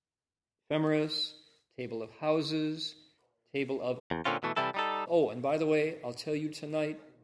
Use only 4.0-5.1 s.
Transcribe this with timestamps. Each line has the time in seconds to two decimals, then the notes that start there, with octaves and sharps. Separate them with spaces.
4.11 E2
4.25 A#2 D3 C4 C#4 F4
4.43 B2 E3 A3
4.56 C3 E3 G3 E4 A4
4.74 G3 D#4 A4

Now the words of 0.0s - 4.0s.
ephemeris, table of houses, table of.